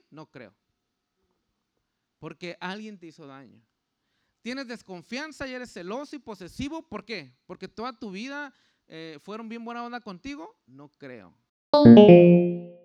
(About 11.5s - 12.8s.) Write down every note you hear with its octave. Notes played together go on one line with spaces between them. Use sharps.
D4
A#2
G#3
F3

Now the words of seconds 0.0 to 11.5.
No creo porque alguien te hizo daño. Tienes desconfianza y eres celoso y posesivo, ¿por qué? Porque toda tu vida eh, fueron bien buena onda contigo, no creo.